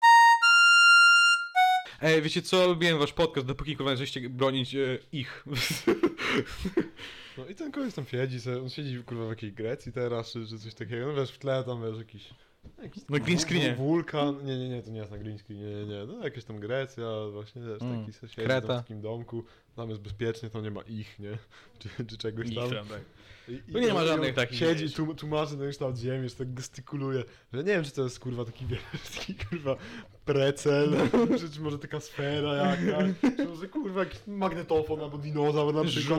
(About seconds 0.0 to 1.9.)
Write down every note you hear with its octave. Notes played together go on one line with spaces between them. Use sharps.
A#5
F6
F#5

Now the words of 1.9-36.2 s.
Ej, wiecie co, lubiłem wasz podcast, dopóki kurwa żeście bronić e, ich. No i ten koleś tam siedzi, sobie, on siedzi kurwa w jakiej Grecji teraz, czy, czy coś takiego, no wiesz, w tle tam wiesz, jakiś... jakiś Na green screenie. wul- Wulkan, nie, nie, nie, to nie jest na green screen, nie, nie, nie, no jakaś tam Grecja, właśnie wiesz, Mm, taki siedzi Kreta. tam w takim domku, tam jest bezpiecznie, tam nie ma ich, nie, czy, czy czegoś tam. tak. I, i, Tu nie ma żadnych takich, Siedzi, tłum- tłumaczy ten kształt ziemi, już tak gestykuluje, że nie wiem, czy to jest kurwa taki wielki kurwa precel, czy, czy może taka sfera jakaś, czy może kurwa jakiś magnetofon albo dinozaur na przykład